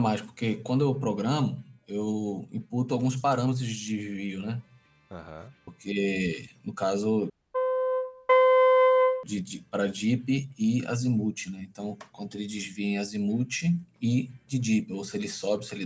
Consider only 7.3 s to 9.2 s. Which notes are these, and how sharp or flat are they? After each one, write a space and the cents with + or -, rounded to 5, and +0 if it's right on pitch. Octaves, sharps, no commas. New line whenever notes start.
C5 -30
C5 -30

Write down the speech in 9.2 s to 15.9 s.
de, de para DIP e azimuth, né? Então, quando ele desvia em azimuth e de DIP, ou se ele sobe, se ele